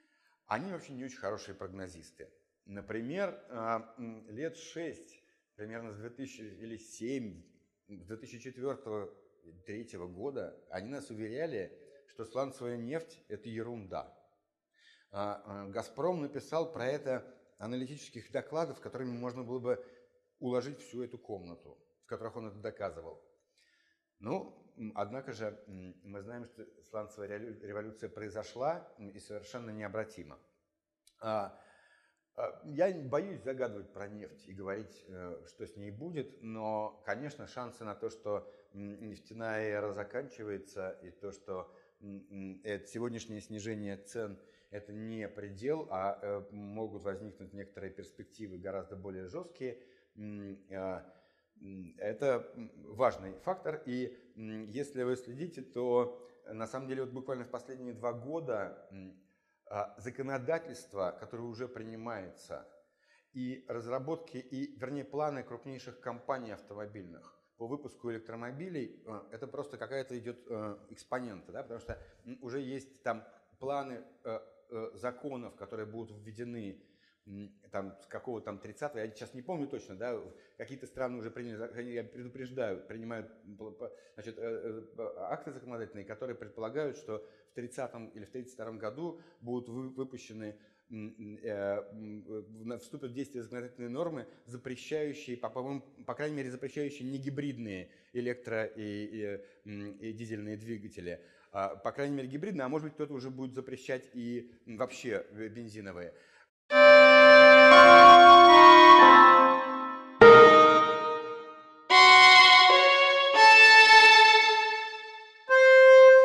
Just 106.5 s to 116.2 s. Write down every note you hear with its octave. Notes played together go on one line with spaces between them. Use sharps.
C4 D5
F4 C#6
D#4 B5
C4 A5
D#4 A#4 D#5
F#4 C6
C#5
A4 A5
C5